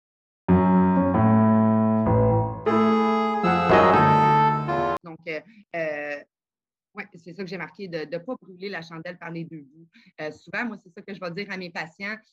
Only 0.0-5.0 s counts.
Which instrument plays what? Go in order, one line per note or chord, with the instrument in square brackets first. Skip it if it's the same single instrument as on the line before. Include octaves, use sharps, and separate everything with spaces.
[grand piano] F#2
C#4
A2
A1
[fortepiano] A3 E4 [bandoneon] G#4
[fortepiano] F2 F#5 [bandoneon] F3 G#4 E6
[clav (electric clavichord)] F#2 F#3 D#5 [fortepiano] G3 D#4
[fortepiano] D2 [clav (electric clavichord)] D#4 [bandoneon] A4
[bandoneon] E2 F4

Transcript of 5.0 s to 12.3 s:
Donc, euh, oui, c'est ça que j'ai marqué, de ne pas brûler la chandelle par les deux bouts. Euh, souvent, moi, c'est ça que je vais dire à mes patients.